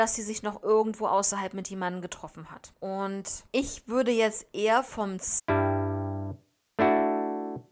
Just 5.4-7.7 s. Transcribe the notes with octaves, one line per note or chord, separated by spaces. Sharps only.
G2 G3 E4
A3 D4 E4 F#4